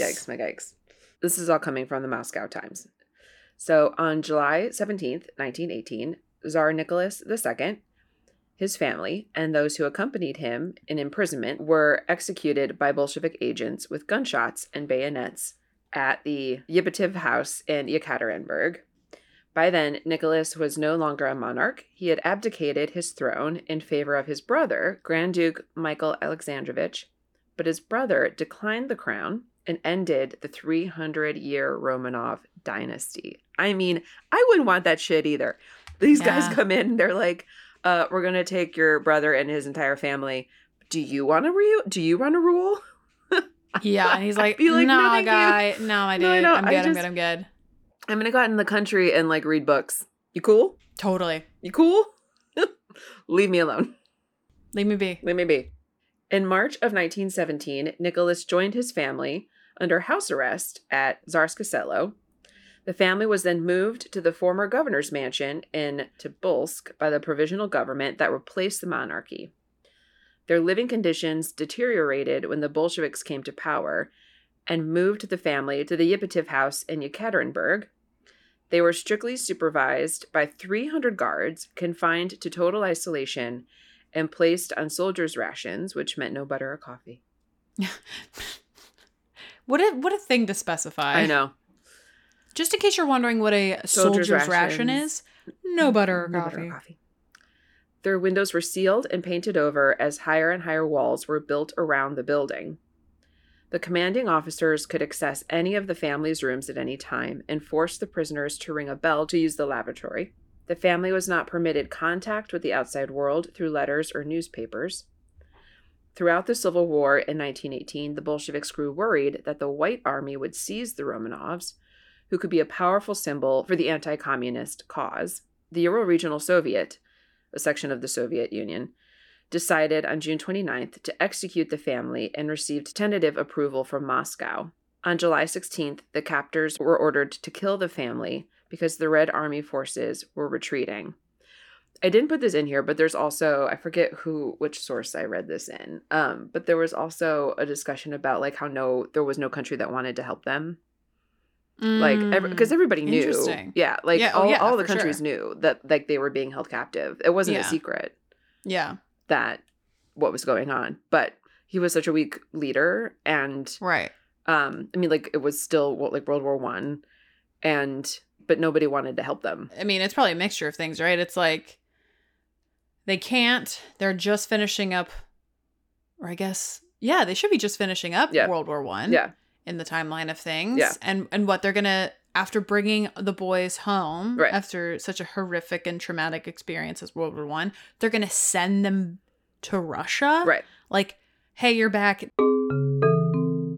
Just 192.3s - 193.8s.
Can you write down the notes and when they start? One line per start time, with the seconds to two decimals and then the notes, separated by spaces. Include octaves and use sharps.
192.39 C4 G#4
192.70 C#3
193.02 E3 A4
193.34 C4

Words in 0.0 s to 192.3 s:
Yikes, my yikes. This is all coming from the Moscow Times. So on July 17th, 1918, Tsar Nicholas II, his family, and those who accompanied him in imprisonment were executed by Bolshevik agents with gunshots and bayonets at the Yipatov house in Yekaterinburg. By then, Nicholas was no longer a monarch. He had abdicated his throne in favor of his brother, Grand Duke Michael Alexandrovich, but his brother declined the crown and ended the 300 year Romanov dynasty. I mean, I wouldn't want that shit either. These guys come in, they're like, uh, we're going to take your brother and his entire family. Do you want to re- do you want to rule? Yeah, and he's like, Be like, no, you." guy, no, my dude, No, no, I'm I good, I'm good, I'm good. I'm going to go out in the country and like read books. You cool? Totally. You cool? Leave me alone. Leave me be. Leave me be. In March of 1917, Nicholas joined his family under house arrest at Tsarskoye Selo. The family was then moved to the former governor's mansion in Tobolsk by the provisional government that replaced the monarchy. Their living conditions deteriorated when the Bolsheviks came to power and moved the family to the Yipatov house in Yekaterinburg. They were strictly supervised by 300 guards, confined to total isolation, and placed on soldiers' rations, which meant no butter or coffee. What a what a thing to specify. I know. Just in case you're wondering what a Soldier's soldier's, ration is, no butter or No coffee. butter or coffee. Their windows were sealed and painted over as higher and higher walls were built around the building. The commanding officers could access any of the family's rooms at any time and force the prisoners to ring a bell to use the lavatory. The family was not permitted contact with the outside world through letters or newspapers. Throughout the Civil War in 1918, the Bolsheviks grew worried that the White Army would seize the Romanovs, who could be a powerful symbol for the anti communist cause. the Ural Regional Soviet, a section of the Soviet Union, decided on June 29th to execute the family and received tentative approval from Moscow. On July 16th, the captors were ordered to kill the family because the Red Army forces were retreating. I didn't put this in here, but there's also I forget who which source I read this in. Um, but there was also a discussion about like how no there was no country that wanted to help them. Like because Mm. everybody knew. Yeah, like Yeah, oh, all, yeah, all the countries sure. knew that like they were being held captive. It wasn't a secret yeah, that what was going on. But he was such a weak leader and right. um I mean like it was still what like World War 1 and but nobody wanted to help them. I mean, it's probably a mixture of things, right? It's like they can't. They're just finishing up, or I guess, yeah, they should be just finishing up Yeah. World War One. Yeah. In the timeline of things. Yeah. and and what they're gonna after bringing the boys home Right. after such a horrific and traumatic experience as World War One, they're gonna send them to Russia. Right. Like, hey, you're back.